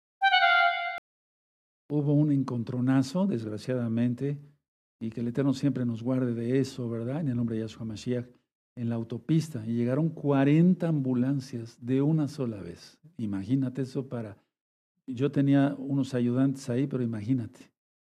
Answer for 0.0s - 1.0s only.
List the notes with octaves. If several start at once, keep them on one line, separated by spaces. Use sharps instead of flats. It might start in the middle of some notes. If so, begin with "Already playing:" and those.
G5
F#5
F5